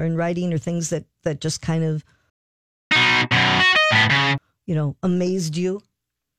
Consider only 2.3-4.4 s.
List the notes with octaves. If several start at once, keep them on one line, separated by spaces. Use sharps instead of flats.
B2 D#4
F#2 B2
F#4
D#5
A2 B3
C#3